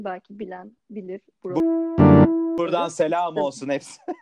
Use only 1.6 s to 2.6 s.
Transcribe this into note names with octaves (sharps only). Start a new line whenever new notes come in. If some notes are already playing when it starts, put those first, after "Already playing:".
Already playing: E4
F#2 D3 G3 A#3 D4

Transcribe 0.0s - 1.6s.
Belki bilen bilir buraları.